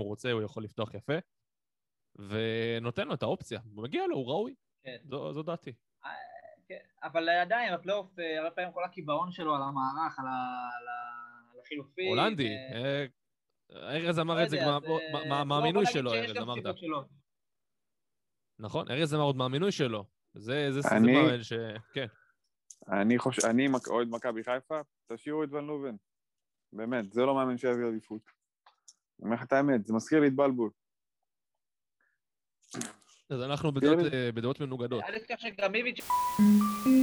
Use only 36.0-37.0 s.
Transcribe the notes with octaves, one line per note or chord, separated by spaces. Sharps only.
B5
G#3
D6
C4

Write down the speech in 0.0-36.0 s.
הוא רוצה, הוא יכול לפתוח יפה, ונותן לו את האופציה. מגיע לו, הוא ראוי. כן. זו, זו דעתי. כן, אבל עדיין, בפלייאוף, אה, הרבה פעמים כל הקיבעון שלו על המערך, על החילופים. הולנדי, אה, אה, ארז אמר לא את זה מה- מה- לא, שלו, ארז, אמרת. נכון, ארז אמר עוד מהמינוי שלו. זה זה- זה אני- מאמן ש... כן. אני חושב, אני מק- אוהד מכבי חיפה, תשאירו את ון לובן. באמת, זה לא מאמן שיביא אליפות. אני אומר לך את האמת, זה מזכיר לי את בלבול. אז אנחנו בדעות, לי- אה, בדעות מנוגדות. אני חושב שגם איביץ'